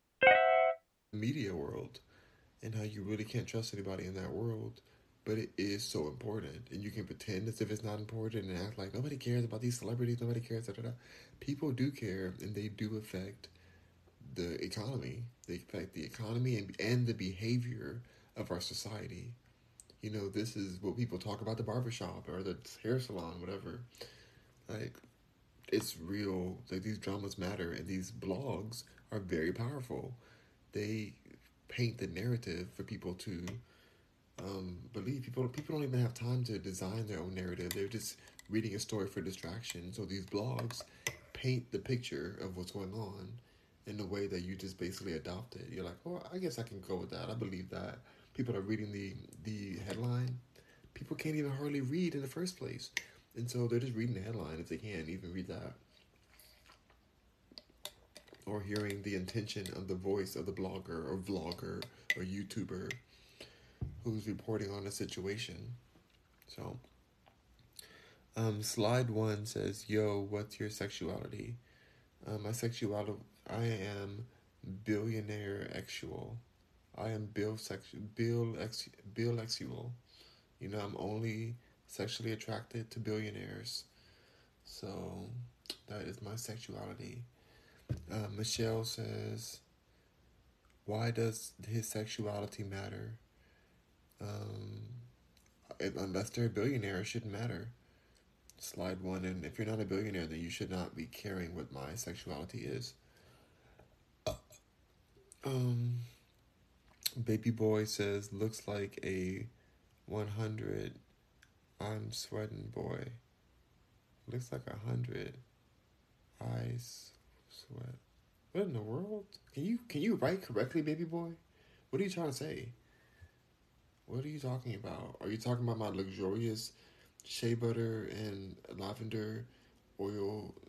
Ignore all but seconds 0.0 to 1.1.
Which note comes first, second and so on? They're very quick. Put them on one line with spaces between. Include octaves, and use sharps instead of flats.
C5 F#5 D#5 E5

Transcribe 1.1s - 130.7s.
media world and how you really can't trust anybody in that world. But it is so important, and you can pretend as if it's not important and act like nobody cares about these celebrities, nobody cares. Da, da, da. People do care, and they do affect the economy. They the economy and and the behavior of our society. You know, this is what people talk about the barbershop or the hair salon, whatever. Like, it's real. Like these dramas matter, and these blogs are very powerful. They paint the narrative for people to um, believe. People people don't even have time to design their own narrative. They're just reading a story for distraction. So these blogs paint the picture of what's going on in the way that you just basically adopt it. You're like, oh, I guess I can go with that. I believe that. People are reading the the headline. People can't even hardly read in the first place. And so they're just reading the headline if they can't even read that. Or hearing the intention of the voice of the blogger or vlogger or YouTuber who's reporting on a situation. So, um, slide one says, Yo, what's your sexuality? Um, my sexuality, I am billionaire actual. I am bill sex, bill ex, bill sexual. You know, I'm only sexually attracted to billionaires. So that is my sexuality. Uh, Michelle says, Why does his sexuality matter? Um, unless they're a billionaire, it shouldn't matter. Slide one, and if you're not a billionaire, then you should not be caring what my sexuality is. Um, baby boy says, looks like a 100 I'm sweating, boy. Looks like a hundred. Eyes sweat. What in the world? Can you can you write correctly, baby boy? What are you trying to say? What are you talking about? Are you talking about my luxurious shea butter and lavender oil